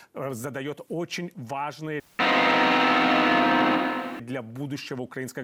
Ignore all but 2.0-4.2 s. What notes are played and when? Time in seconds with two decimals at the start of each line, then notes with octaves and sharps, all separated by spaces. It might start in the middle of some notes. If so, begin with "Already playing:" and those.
2.20 B3 C4 D#4 F4